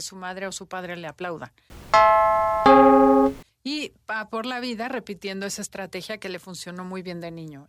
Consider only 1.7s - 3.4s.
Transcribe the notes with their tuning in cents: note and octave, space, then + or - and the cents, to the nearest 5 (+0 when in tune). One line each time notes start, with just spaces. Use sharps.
E5 +0 A5 -40 C6 +25
C4 +35 G#4 +0 C#5 -25